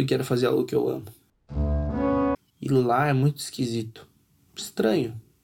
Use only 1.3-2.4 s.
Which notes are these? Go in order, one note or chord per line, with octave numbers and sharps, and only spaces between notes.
D2
B3 C#4